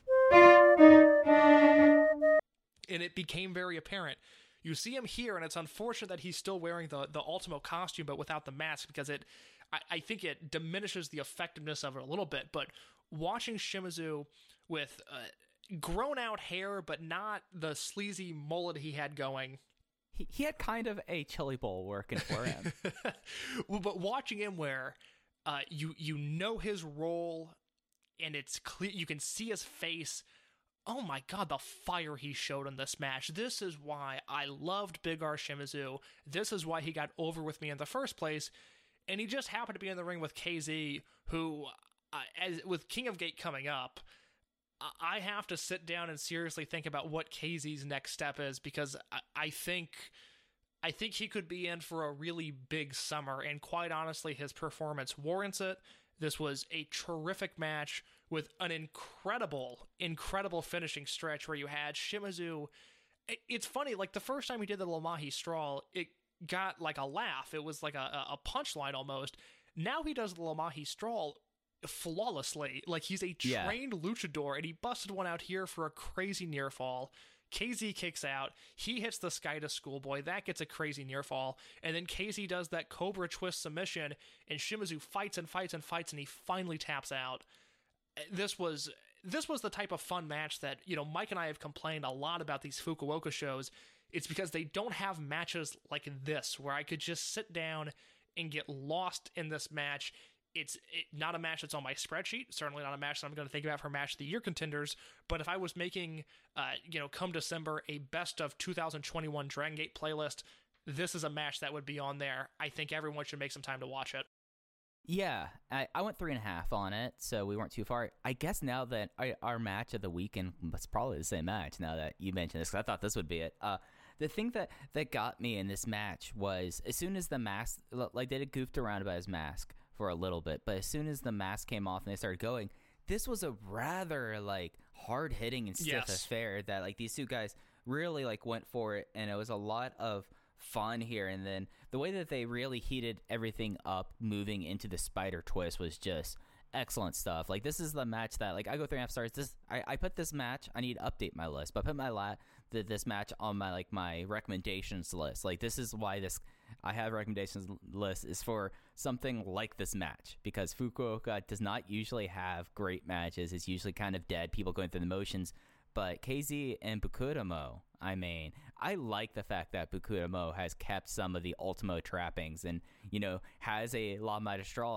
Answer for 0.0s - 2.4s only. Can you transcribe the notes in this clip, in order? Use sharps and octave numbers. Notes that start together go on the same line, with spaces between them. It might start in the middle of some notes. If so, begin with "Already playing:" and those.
C5
F4 D5
D#4 D5
D4 D#5
D#5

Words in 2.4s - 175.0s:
and it became very apparent. You see him here, and it's unfortunate that he's still wearing the the Ultimo costume, but without the mask, because it, I, I think it diminishes the effectiveness of it a little bit. But watching Shimizu with uh, grown out hair, but not the sleazy mullet he had going, he, had kind of a chili bowl working for him. But watching him where uh, you you know his role, and it's clear you can see his face. Oh my god, the fire he showed in this match. This is why I loved Big R Shimizu. This is why he got over with me in the first place. And he just happened to be in the ring with KZ, who, uh, as with King of Gate coming up, I- have to sit down and seriously think about what KZ's next step is because I, I think I think he could be in for a really big summer, and quite honestly, his performance warrants it. This was a terrific match with an incredible, incredible finishing stretch where you had Shimizu. It's funny, like the first time he did the La Magistral, it got like a laugh. It was like a, a punchline almost. Now he does the Lamahi Straw flawlessly. Like he's a Yeah. trained luchador, and he busted one out here for a crazy near fall. KZ kicks out. He hits the sky to schoolboy. That gets a crazy near fall. And then KZ does that Cobra twist submission, and Shimizu fights and fights and fights, and he finally taps out. This was this was the type of fun match that you know Mike and I have complained a lot about these Fukuoka shows. It's because they don't have matches like this where I could just sit down and get lost in this match. It's it, not a match that's on my spreadsheet. Certainly not a match that I'm going to think about for match of the year contenders. But if I was making, uh, you know, come December a best of 2021 Dragon Gate playlist, this is a match that would be on there. I think everyone should make some time to watch it. Yeah, I, I went three and a half on it, so we weren't too far. I guess now that I, our match of the weekend was probably the same match. Now that you mentioned this, because I thought this would be it. Uh, the thing that that got me in this match was as soon as the mask, like they had goofed around about his mask for a little bit, but as soon as the mask came off and they started going, this was a rather like hard hitting and stiff Yes. affair that like these two guys really like went for it, and it was a lot of fun here and then the way that they really heated everything up moving into the spider twist was just excellent stuff. Like this is the match that like I go three and a half stars. This I, I put this match. I need to update my list, but I put my la- the, this match on my like my recommendations list. Like this is why this I have recommendations list is for something like this match because Fukuoka does not usually have great matches. It's usually kind of dead, people going through the motions. But KZ and Bukudamo, I mean, I like the fact that Bukudamo has kept some of the Ultimo trappings and, you know, has a La Magistral.